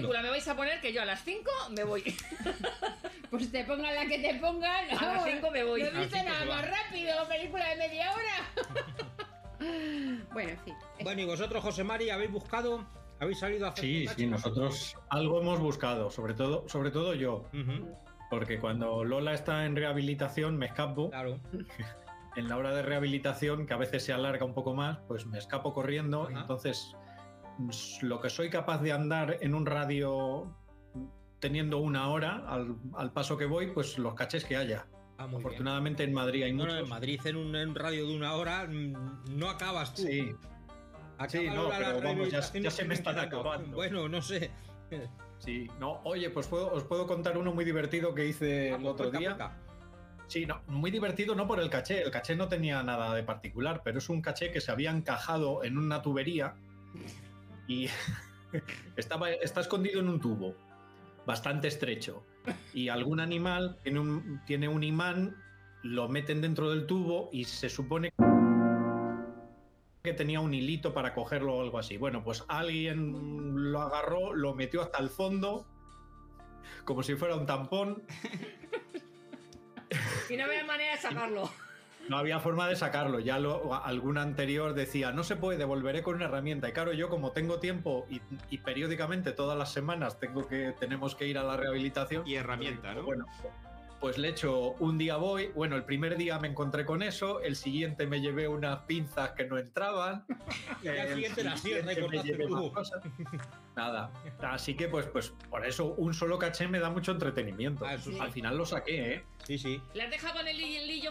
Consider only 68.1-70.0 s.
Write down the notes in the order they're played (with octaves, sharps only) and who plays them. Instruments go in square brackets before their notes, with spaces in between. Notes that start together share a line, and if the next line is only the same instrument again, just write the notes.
[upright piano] A#2 F#3 B3 D4 F4